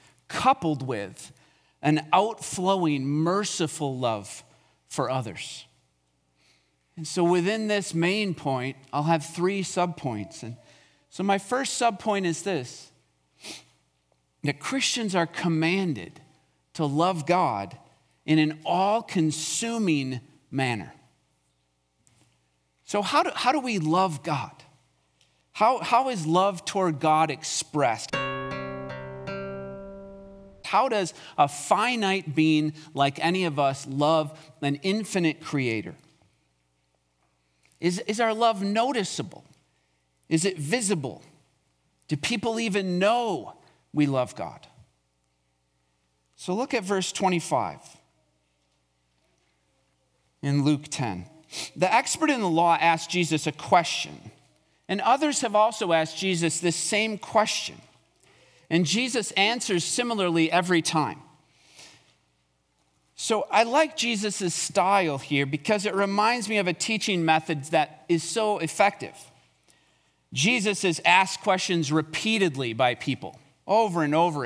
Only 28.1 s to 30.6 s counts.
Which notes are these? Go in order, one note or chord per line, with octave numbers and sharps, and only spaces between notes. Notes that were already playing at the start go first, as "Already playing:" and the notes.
C3 C#5
G3
C3
G3